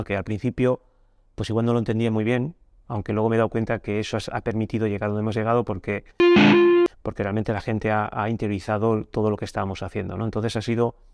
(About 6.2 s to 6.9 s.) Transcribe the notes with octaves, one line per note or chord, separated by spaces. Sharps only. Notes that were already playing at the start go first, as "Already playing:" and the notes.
Already playing: F4
G#3 D4